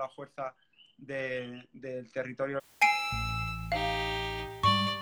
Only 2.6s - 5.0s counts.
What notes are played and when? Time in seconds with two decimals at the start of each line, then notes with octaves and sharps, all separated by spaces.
2.82 G#5 E6 C7 D7
3.12 A1
3.72 D#4 G4 F5
4.63 G#2 G3 D5 C#6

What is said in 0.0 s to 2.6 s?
la fuerza del territorio